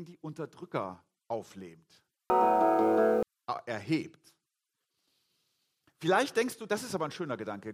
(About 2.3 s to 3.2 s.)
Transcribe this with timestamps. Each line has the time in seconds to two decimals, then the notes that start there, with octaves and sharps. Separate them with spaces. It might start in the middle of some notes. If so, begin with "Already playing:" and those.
Already playing: F#3 A3 B3 B4
2.41 A2
2.61 A2
2.79 A2
2.97 A2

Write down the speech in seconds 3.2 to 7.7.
äh, erhebt. Vielleicht denkst du, das ist aber ein schöner Gedanke.